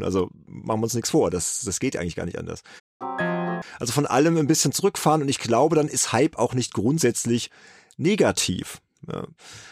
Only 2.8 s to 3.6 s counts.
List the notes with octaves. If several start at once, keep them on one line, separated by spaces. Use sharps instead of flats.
F#3 C4 G4
F3 D#5 G#6
A3 G4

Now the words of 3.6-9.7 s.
Also von allem ein bisschen zurückfahren und ich glaube, dann ist Hype auch nicht grundsätzlich negativ. Ja.